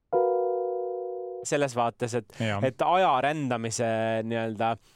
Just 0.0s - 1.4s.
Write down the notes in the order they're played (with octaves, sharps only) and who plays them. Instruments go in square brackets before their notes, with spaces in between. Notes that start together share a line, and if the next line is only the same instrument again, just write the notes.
[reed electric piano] F#4 A#4 B4 F5